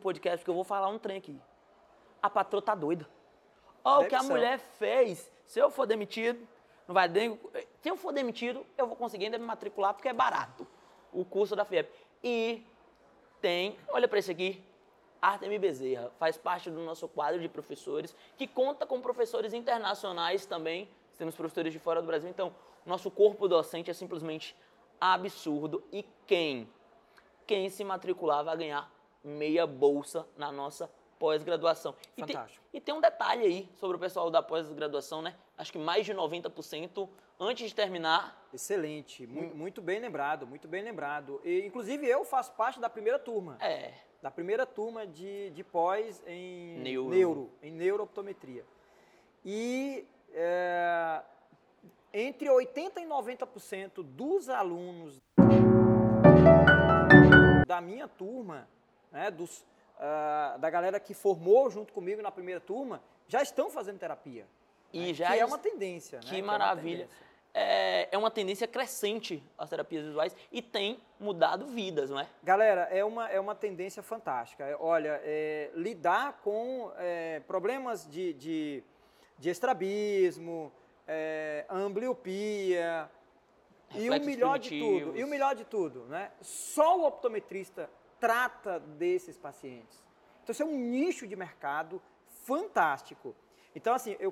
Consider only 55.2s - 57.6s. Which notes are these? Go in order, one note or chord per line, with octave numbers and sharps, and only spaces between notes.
B1 A2 F#3
E2 D3 F#3 D5
E5
F#6
E6
E1 D2 D3 F#3 A6
F#6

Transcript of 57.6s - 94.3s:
da minha turma, né, dos, ah, da galera que formou junto comigo na primeira turma, já estão fazendo terapia. E né, já que é uma tendência. né, que é uma maravilha. tendência. É, é uma tendência crescente as terapias visuais e tem mudado vidas, não é? Galera, é uma, é uma tendência fantástica. É, Olha, é, lidar com é, problemas de, de, de estrabismo, é, ambliopia, e o melhor de primitivos. tudo, e o melhor de tudo, né? Só o optometrista trata desses pacientes. Então, isso é um nicho de mercado fantástico. Então, assim, eu